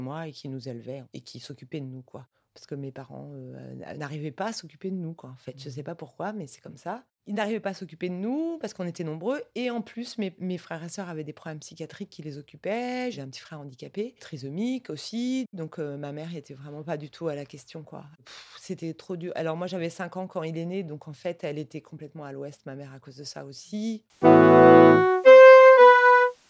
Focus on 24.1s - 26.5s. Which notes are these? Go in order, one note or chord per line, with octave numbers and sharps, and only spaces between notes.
A2 E3 B3 F#4
C5
B4